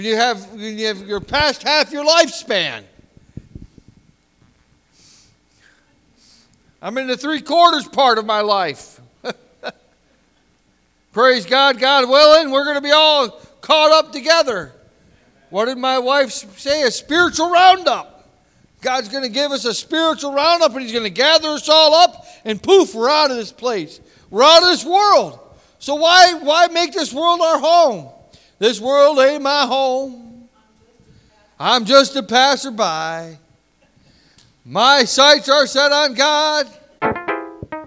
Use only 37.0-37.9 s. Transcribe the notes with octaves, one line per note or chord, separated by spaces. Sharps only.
A3 B3 C#4 E4 F4 A4
F4
E4 F4 G4 G#4 B4 C5
D#4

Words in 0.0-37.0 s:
you have when you have you're past half your lifespan. I'm in the three quarters part of my life. Praise God, God willing, we're going to be all caught up together. What did my wife say? A spiritual roundup. God's going to give us a spiritual roundup and He's going to gather us all up and poof, we're out of this place. We're out of this world. So why, why make this world our home? This world ain't my home. I'm just a passerby. My sights are set on God,